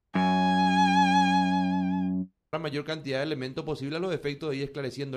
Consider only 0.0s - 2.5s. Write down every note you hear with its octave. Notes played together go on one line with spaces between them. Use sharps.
F#2 G#5